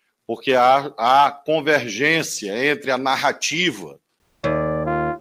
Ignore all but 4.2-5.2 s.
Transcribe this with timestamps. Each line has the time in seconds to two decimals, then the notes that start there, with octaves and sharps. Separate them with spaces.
4.44 D#2 D5
4.86 F4